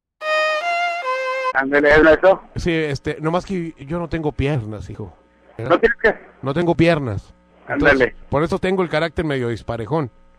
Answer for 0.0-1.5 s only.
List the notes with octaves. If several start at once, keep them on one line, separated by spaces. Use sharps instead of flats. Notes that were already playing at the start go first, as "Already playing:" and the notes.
D#5
F5
C5